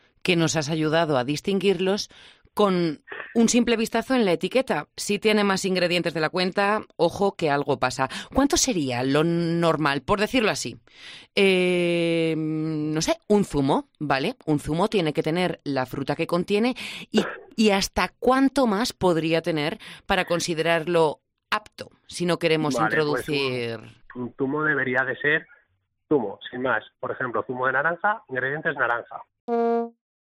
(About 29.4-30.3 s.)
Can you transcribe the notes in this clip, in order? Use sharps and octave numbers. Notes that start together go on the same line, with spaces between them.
A#3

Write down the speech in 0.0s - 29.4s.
Que nos has ayudado a distinguirlos con un simple vistazo en la etiqueta. Si tiene más ingredientes de la cuenta, ojo que algo pasa. ¿Cuánto sería lo normal, por decirlo así? Eh, no sé, un zumo, ¿vale? Un zumo tiene que tener la fruta que contiene y, y hasta cuánto más podría tener para considerarlo apto si no queremos Vale, pues introducir. un, un zumo debería de ser zumo, sin más. Por ejemplo, zumo de naranja, ingredientes naranja.